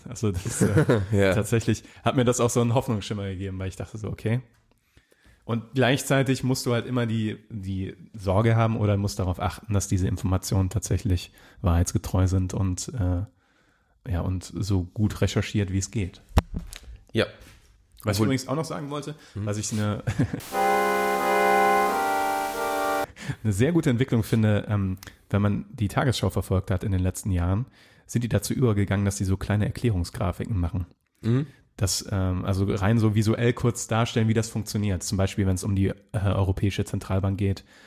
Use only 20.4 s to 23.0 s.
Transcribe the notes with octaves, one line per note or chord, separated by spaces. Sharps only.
G3 C4 F4 G#4 B4
G3 C4 F4 G#4 B4
A3 D4 G4 A#4
A3 D4 G4 A#4